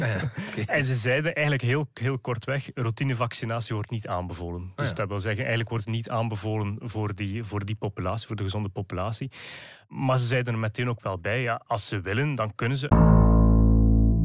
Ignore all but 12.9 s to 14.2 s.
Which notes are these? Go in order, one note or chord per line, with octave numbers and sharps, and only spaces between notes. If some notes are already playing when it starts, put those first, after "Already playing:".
A1